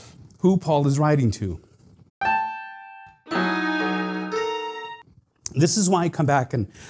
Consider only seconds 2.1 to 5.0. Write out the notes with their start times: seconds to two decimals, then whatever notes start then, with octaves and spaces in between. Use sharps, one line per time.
2.21 G5 A5
3.31 F#3 D#4 E4 G#5 A5
3.80 B1
4.32 A4 A#4 A#5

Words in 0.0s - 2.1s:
who Paul is writing to.